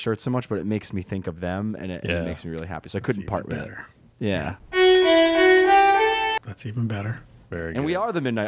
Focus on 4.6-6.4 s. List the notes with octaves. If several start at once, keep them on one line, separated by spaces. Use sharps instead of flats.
F#4
E4
F#4
G4
A4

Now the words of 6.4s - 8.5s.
That's even better. very good. And we are the midnight.